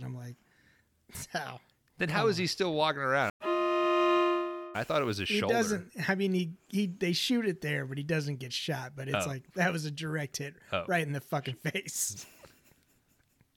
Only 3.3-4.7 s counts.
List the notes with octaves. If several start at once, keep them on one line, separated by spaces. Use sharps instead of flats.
F4 D#5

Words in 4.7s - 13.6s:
I thought it was his shoulder. He shoulder. doesn't. I mean, he, he they shoot it there, but he doesn't get shot. But it's Oh. like that was a direct hit Oh. right in the fucking face.